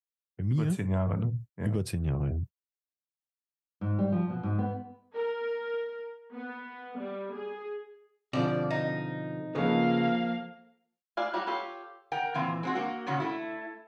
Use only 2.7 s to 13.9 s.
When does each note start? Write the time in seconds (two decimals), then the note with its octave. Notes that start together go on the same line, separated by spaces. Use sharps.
3.81 G#2
3.99 G3
4.12 F3
4.30 B2
4.43 G#2
4.59 B3
5.15 A#4
6.33 B3
6.99 G3
7.33 G#4
8.33 B2 D3 F3 C4 D5
8.71 D#4
9.55 C#3 F3 A#3 B3 A4 F5
11.17 A3 D5 F5 G#5
11.33 F#3 G3 F#4 G4 D5
11.47 F4 G4 A4 C#5
12.12 A#4 F#5 G5
12.34 A#2 E3 C4
12.63 G#3 C4 F#4
12.75 A#3 F#4
13.07 A#2 C#3 C#4 F#4
13.20 A3 E4